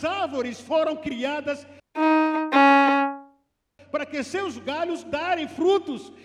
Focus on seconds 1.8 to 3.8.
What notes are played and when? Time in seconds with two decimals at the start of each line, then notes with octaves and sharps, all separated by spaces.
1.97 D#4
2.53 C#4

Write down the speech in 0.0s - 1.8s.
árvores foram criadas